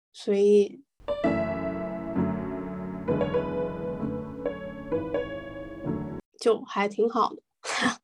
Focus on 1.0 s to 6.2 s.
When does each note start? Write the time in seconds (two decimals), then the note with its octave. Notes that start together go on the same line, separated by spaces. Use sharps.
1.08 D5
1.24 F#1 F#2 E3 A3 E5
2.16 F#2 D3 F#3 A3
3.08 F#1 E2 D3 G#3 B4
3.21 C#5
3.34 B4
4.00 F#2 D3 A3
4.46 C#5
4.92 G#1 G#2 E3 B4
5.14 C#5
5.84 F#1 E2 D3 F#3 A3